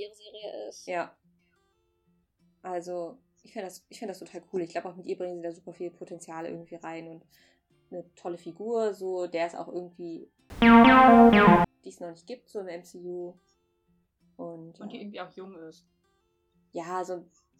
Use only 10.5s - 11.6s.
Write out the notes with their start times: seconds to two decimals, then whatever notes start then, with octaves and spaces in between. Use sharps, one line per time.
10.62 A#3
10.84 C4
11.08 A#3
11.33 G#3
11.47 F3